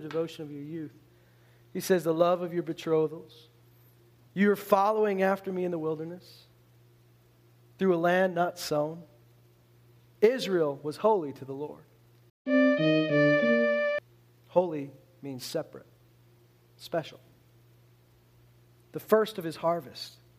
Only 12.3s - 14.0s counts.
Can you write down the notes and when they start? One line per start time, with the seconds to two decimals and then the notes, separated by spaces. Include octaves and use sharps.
12.47 C4 D5
12.79 D#3 D#5
13.10 D3 D5
13.42 A#3 D5